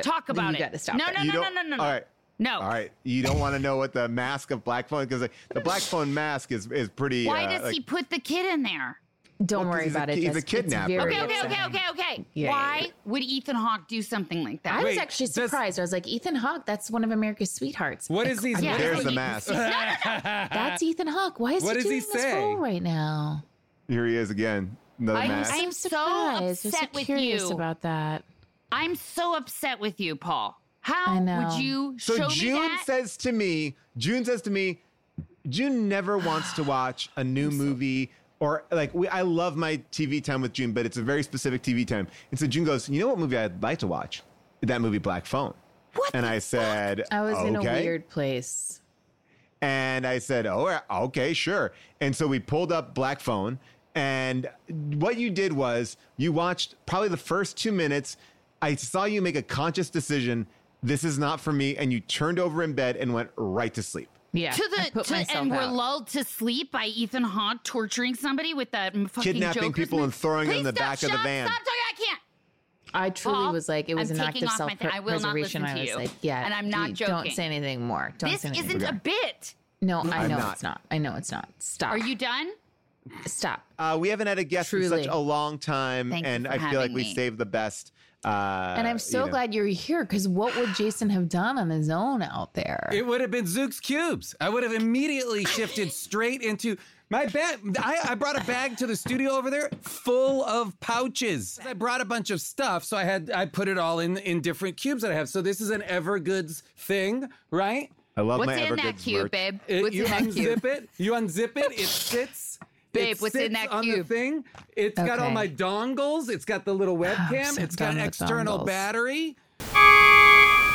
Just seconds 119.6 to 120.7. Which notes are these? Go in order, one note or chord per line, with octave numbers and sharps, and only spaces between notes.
G#4 C#6 D6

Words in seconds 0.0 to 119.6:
Talk about You it. gotta stop no, it. No, You no, no, no, no, no. All right. No. All right. You don't want to know what the mask of black phone because like, the black phone mask is is pretty. Why uh, does like- he put the kid in there? Don't Well, 'cause worry he's a- about it. he's a Jess. It's kidnapper. very Okay, okay, okay, okay, okay. Yeah, Why yeah, yeah. would Ethan Hawke do something like that? I was Wait, actually does- surprised. I was like, Ethan Hawke. That's one of America's sweethearts. What is he- Yeah. There's the mask. That's Ethan Hawke. Why is What he does he doing this say? role right now? Here he is again. Another I'm- mask. I'm I'm so surprised. Upset so with curious you. about that. I'm so upset with you, Paul. How I know. would you So show me June that? says to me, June says to me, June never wants to watch a new movie or like we, I love my TV time with June, but it's a very specific TV time. And so June goes, you know what movie I'd like to watch? That movie Black Phone. What And the I said, I was in a weird place. And I said, "Oh, okay, sure." And so we pulled up Black Phone, and what you did was you watched probably the first two minutes. I saw you make a conscious decision. This is not for me, and you turned over in bed and went right to sleep. Yeah, to the to, myself and we're lulled to sleep by Ethan Hawke torturing somebody with that fucking Kidnapping Joker's people movie. and throwing them in the stop, back of the van. Stop talking! I can't. I truly Paul, was like, it was I'm an act of self thing. I will not preservation. listen I to was you. like, yeah, And I'm not you joking. Don't say anything more. Don't This say anything isn't more. a bit. No, I know not. it's not. I know it's not. Stop. Are you done? Stop. Uh, we haven't had a guest in such a long time, Thank and I feel like having we me. saved the best. Uh, and I'm so you know. glad you're here because what would Jason have done on his own out there? It would have been Zook's cubes. I would have immediately shifted straight into my bag. I, I brought a bag to the studio over there full of pouches. I brought a bunch of stuff, so I had I put it all in in different cubes that I have. So this is an Evergoods thing, right? I love What's my in that cube, merch. babe? It- you in that unzip cube? it. You unzip it. It sits. Babe, it what's in sits that on the cube? thing. It's got all my dongles. It's got the little webcam. so it's got an external dongles. battery.